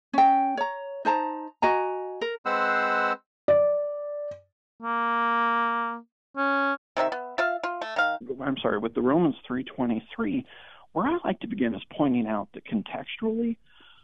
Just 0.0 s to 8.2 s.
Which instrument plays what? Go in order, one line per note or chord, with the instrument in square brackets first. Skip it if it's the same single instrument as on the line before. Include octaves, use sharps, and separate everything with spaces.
[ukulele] C#4 G5
C#5 A#5
D#4 C5 A5 A#5
F#4 D#5 G#5 A#5
A#4
[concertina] G#3 C4 B4 C5 F#5 E6
[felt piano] D5
[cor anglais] A#3
C#4
[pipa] C3 D#3 C#4 E5
B3
F4 E5 F5
F4
A3
D#3 F5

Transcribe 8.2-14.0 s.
I'm sorry, with the Romans 3:23 where I like to begin is pointing out that contextually,